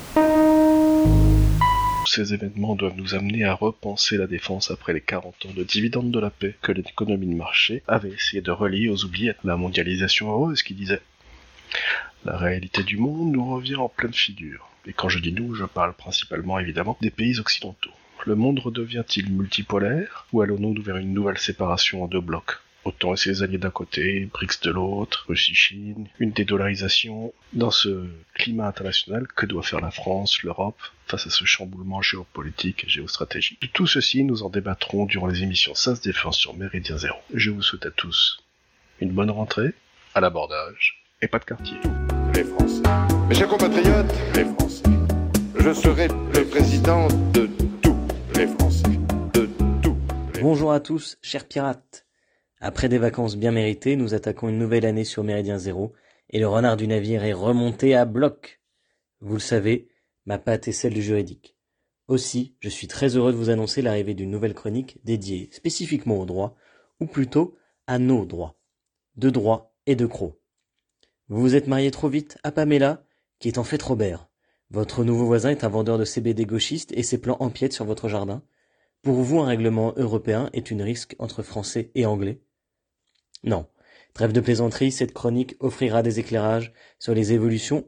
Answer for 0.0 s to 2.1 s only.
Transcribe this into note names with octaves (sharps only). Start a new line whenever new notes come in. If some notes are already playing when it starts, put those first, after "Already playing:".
D#4
G#1
B5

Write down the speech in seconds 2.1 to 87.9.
ces événements doivent nous amener à repenser la défense après les 40 ans de dividendes de la paix que l'économie de marché avait essayé de relier aux oubliettes. La mondialisation heureuse qui disait la réalité du monde nous revient en pleine figure. Et quand je dis nous, je parle principalement évidemment des pays occidentaux. Le monde redevient-il multipolaire ou allons-nous vers une nouvelle séparation en deux blocs? Autant et ses alliés d'un côté, BRICS de l'autre, Russie-Chine, une dédollarisation. Dans ce climat international, que doit faire la France, l'Europe, face à ce chamboulement géopolitique et géostratégique tout ceci, nous en débattrons durant les émissions SAS Défense sur Méridien Zéro. Je vous souhaite à tous une bonne rentrée, à l'abordage, et pas de quartier. Les Français. Mes chers compatriotes, les Français. Je serai le président de tous les Français. De tous. Bonjour à tous, chers pirates. Après des vacances bien méritées, nous attaquons une nouvelle année sur Méridien Zéro, et le renard du navire est remonté à bloc. Vous le savez, ma patte est celle du juridique. Aussi, je suis très heureux de vous annoncer l'arrivée d'une nouvelle chronique dédiée spécifiquement aux droits, ou plutôt à nos droits. De droits et de crocs. Vous vous êtes marié trop vite à Pamela, qui est en fait Robert. Votre nouveau voisin est un vendeur de CBD gauchiste et ses plans empiètent sur votre jardin. Pour vous, un règlement européen est une risque entre français et anglais Non. Trêve de plaisanterie, cette chronique offrira des éclairages sur les évolutions